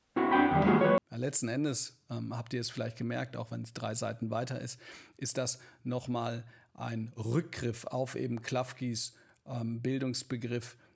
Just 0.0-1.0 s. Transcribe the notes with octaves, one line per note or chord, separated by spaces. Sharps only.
C4 E4 F#4
D4 F#5 G5 B5
E2 D#3 G3
F#3 G#3 A#3 F4 F#4 G#4
B4 C#5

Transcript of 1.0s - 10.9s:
Ja, letzten Endes ähm, habt ihr es vielleicht gemerkt, auch wenn es drei Seiten weiter ist, ist das nochmal ein Rückgriff auf eben Klafkis ähm, Bildungsbegriff